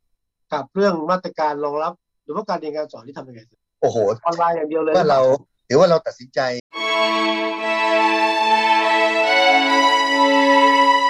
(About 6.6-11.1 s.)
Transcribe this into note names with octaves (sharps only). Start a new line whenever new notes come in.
A3 E4 A4 C#6
A3 E4 A4 E5
A5
A3 E4 A4
E5
C#4 E4 A4 F#5
B5
C#4 A4 B5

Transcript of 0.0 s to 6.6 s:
กับเรื่องมาตรการรองรับหรือว่าการเรียนการสอนที่ทำยังไงโอ้โหออนไลน์อย่างเดียวเลยว่าเราถือว่าเราตัดสินใจ